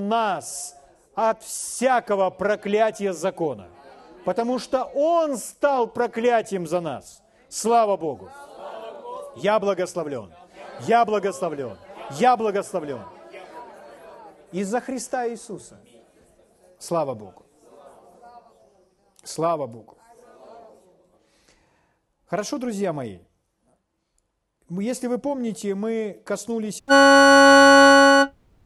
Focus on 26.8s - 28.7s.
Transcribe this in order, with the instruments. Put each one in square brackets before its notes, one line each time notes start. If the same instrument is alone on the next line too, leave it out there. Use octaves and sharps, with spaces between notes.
[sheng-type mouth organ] C#4 F#6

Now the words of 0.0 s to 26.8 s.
нас от всякого проклятия закона. Потому что Он стал проклятием за нас– Слава Богу! Я благословлен. Я благословлен. Я благословлен. Из-за Христа Иисуса. Слава Богу. Слава Богу. Хорошо, друзья мои. Если вы помните, мы коснулись